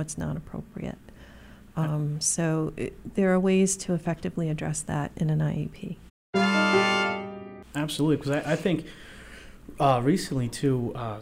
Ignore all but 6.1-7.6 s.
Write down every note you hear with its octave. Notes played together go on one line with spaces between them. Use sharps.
G3 F4 A4 D5 F5
D#4
G4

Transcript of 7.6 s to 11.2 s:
Absolutely, because I, I, think uh, recently too, uh,